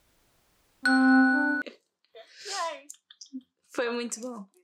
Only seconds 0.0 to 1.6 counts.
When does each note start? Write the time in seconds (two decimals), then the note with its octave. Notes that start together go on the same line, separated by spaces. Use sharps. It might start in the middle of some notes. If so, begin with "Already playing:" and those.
0.85 C4 F#6
1.31 D4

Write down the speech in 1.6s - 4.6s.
Yay! Foi muito bom.